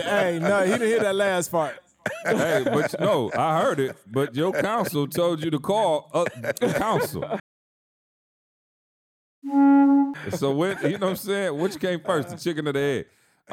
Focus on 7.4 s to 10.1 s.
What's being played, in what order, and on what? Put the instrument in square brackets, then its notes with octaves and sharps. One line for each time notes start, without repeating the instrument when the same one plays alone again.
[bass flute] C#4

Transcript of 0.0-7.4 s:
hey, no, he didn't hear that last part. Hey, but no, I heard it. But your counsel told you to call uh, the counsel.